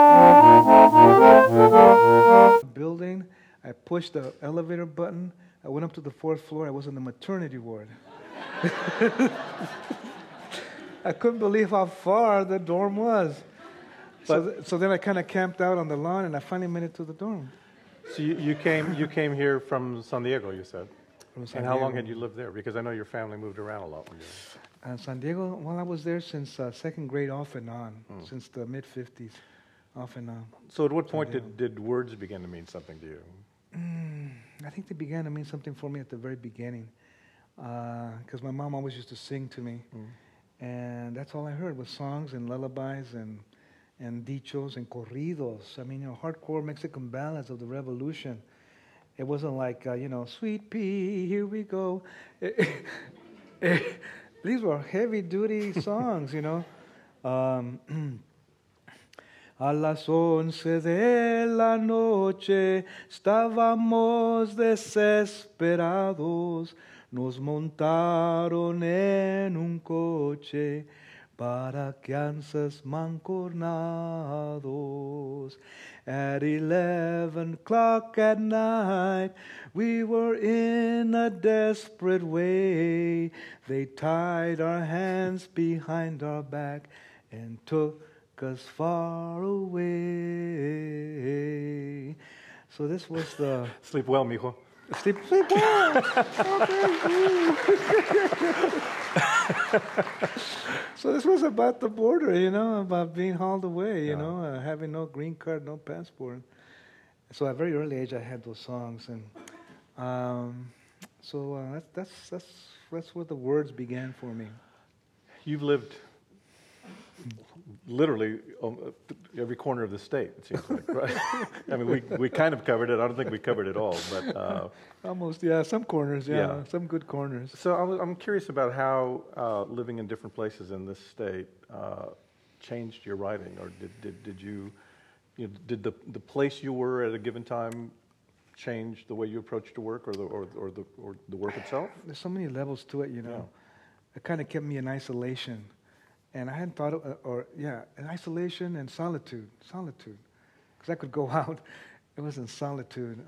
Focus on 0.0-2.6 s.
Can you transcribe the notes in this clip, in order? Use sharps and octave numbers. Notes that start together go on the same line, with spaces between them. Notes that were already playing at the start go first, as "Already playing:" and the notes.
Already playing: D4
F3 C4
A#2 D#4
A3 C4 D#4
A#2 D#4
G4
A3 C4 A#4
C5
A#2
A4
G3 A#3 A4
A#4
A#2
G3 A#3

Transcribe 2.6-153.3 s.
a building. I pushed the elevator button. I went up to the fourth floor. I was in the maternity ward. I couldn't believe how far the dorm was. But, so, th- so then I kind of camped out on the lawn, and I finally made it to the dorm. So you, you came you came here from San Diego, you said. From San and how Diego. long had you lived there? Because I know your family moved around a lot when you were. Uh, San Diego. Well, I was there since uh, second grade, off and on, mm. since the mid '50s, off and on. So, at what point did, did words begin to mean something to you? Mm, I think they began to mean something for me at the very beginning, because uh, my mom always used to sing to me, mm. And that's all I heard was songs and lullabies and and dichos and corridos. I mean, you know, hardcore Mexican ballads of the revolution. It wasn't like, uh, you know, sweet pea, here we go. These were heavy duty songs, you know. Um, A las once de la noche estábamos desesperados, nos montaron en un coche para Kansas mancornados. At eleven o'clock at night, we were in a desperate way. They tied our hands behind our back and took us far away. So this was the sleep well, mijo. Sleep, sleep well. so this was about the border, you know, about being hauled away, you yeah. know, uh, having no green card, no passport. So at a very early age, I had those songs, and um, so uh, that's, that's that's that's where the words began for me. You've lived literally um, every corner of the state. It seems like, right? I mean, we we kind of covered it. I don't think we covered it all, but uh, almost, yeah. Some corners, yeah, yeah. some good corners. So I'm, I'm curious about how uh, living in different places in this state uh, changed your writing, or did did did you, you know, did the the place you were at a given time change the way you approached the work, or the or, or the or the work itself? There's so many levels to it, you know. Yeah. It kind of kept me in isolation and I hadn't thought of, uh, or yeah, isolation and solitude, solitude, because I could go out. It was in solitude.